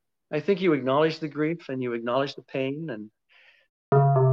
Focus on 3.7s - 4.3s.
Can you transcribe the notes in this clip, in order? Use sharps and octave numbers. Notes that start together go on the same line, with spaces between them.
C#3
C3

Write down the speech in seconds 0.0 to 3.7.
i think you acknowledge the grief and you acknowledge the pain and